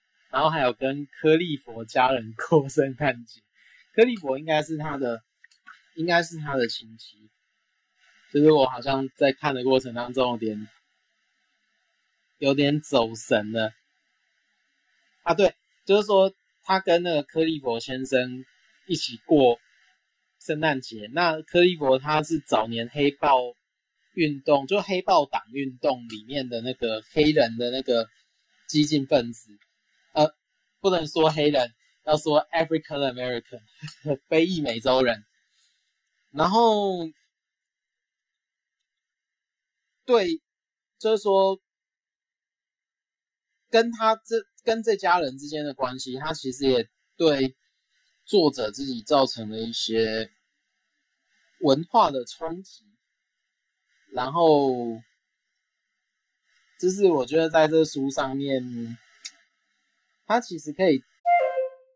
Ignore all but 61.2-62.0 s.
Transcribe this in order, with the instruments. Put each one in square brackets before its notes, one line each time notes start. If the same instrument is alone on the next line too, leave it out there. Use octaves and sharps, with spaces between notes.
[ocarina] F5
C5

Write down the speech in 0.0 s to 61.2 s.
然后还有跟柯利佛家人过圣诞节，柯利佛应该是他的，应该是他的亲戚，就是我好像在看的过程当中有点有点走神了，啊，对，就是说他跟那个柯利佛先生一起过。圣诞节，那柯利佛他是早年黑豹运动，就黑豹党运动里面的那个黑人的那个激进分子，呃，不能说黑人，要说 African American，非裔美洲人。然后，对，就是说，跟他这跟这家人之间的关系，他其实也对作者自己造成了一些文化的冲击。然后，就是我觉得在这书上面，他其实可以